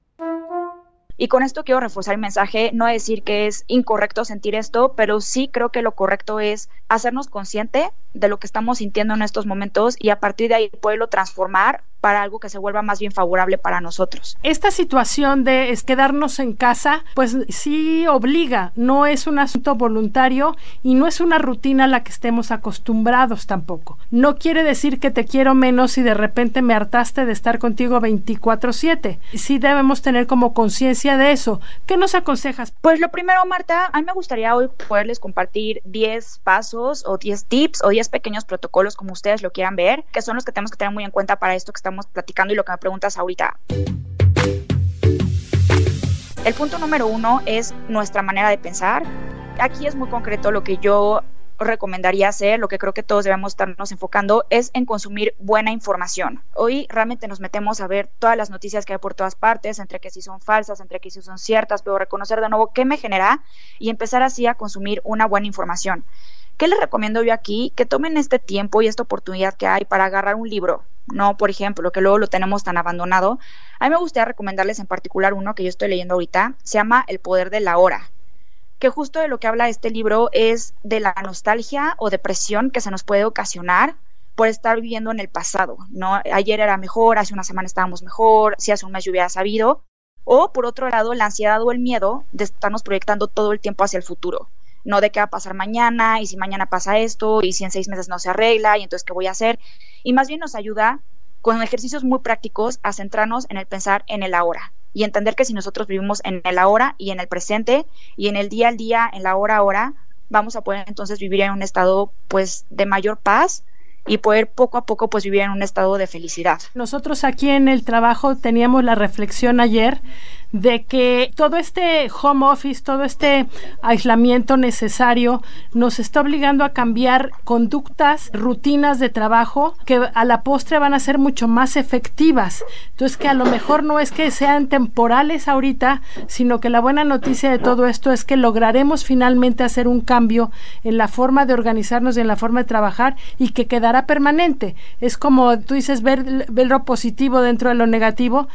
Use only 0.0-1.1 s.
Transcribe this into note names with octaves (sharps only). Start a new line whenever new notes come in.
E4
F4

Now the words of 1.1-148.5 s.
Y con esto quiero reforzar el mensaje, no decir que es incorrecto sentir esto, pero sí creo que lo correcto es hacernos consciente de lo que estamos sintiendo en estos momentos y a partir de ahí poderlo transformar para algo que se vuelva más bien favorable para nosotros. Esta situación de quedarnos en casa, pues sí obliga, no es un asunto voluntario y no es una rutina a la que estemos acostumbrados tampoco. No quiere decir que te quiero menos si de repente me hartaste de estar contigo 24/7. Sí debemos tener como conciencia de eso. ¿Qué nos aconsejas? Pues lo primero, Marta, a mí me gustaría hoy poderles compartir 10 pasos o 10 tips o 10 pequeños protocolos como ustedes lo quieran ver, que son los que tenemos que tener muy en cuenta para esto que estamos platicando y lo que me preguntas ahorita. El punto número uno es nuestra manera de pensar. Aquí es muy concreto lo que yo recomendaría hacer, lo que creo que todos debemos estarnos enfocando, es en consumir buena información. Hoy realmente nos metemos a ver todas las noticias que hay por todas partes, entre que si son falsas, entre que si son ciertas, pero reconocer de nuevo qué me genera y empezar así a consumir una buena información. ¿Qué les recomiendo yo aquí? Que tomen este tiempo y esta oportunidad que hay para agarrar un libro, ¿no? Por ejemplo, que luego lo tenemos tan abandonado. A mí me gustaría recomendarles en particular uno que yo estoy leyendo ahorita, se llama El poder de la hora, que justo de lo que habla este libro es de la nostalgia o depresión que se nos puede ocasionar por estar viviendo en el pasado, ¿no? Ayer era mejor, hace una semana estábamos mejor, si hace un mes yo hubiera sabido, o por otro lado, la ansiedad o el miedo de estarnos proyectando todo el tiempo hacia el futuro, no de qué va a pasar mañana, y si mañana pasa esto, y si en seis meses no se arregla, y entonces qué voy a hacer, y más bien nos ayuda con ejercicios muy prácticos a centrarnos en el pensar en el ahora y entender que si nosotros vivimos en el ahora y en el presente y en el día al día, en la hora a hora, vamos a poder entonces vivir en un estado pues de mayor paz y poder poco a poco pues vivir en un estado de felicidad. Nosotros aquí en el trabajo teníamos la reflexión ayer de que todo este home office, todo este aislamiento necesario nos está obligando a cambiar conductas, rutinas de trabajo que a la postre van a ser mucho más efectivas. Entonces que a lo mejor no es que sean temporales ahorita, sino que la buena noticia de todo esto es que lograremos finalmente hacer un cambio en la forma de organizarnos y en la forma de trabajar y que quedará permanente. Es como tú dices, ver, lo positivo dentro de lo negativo.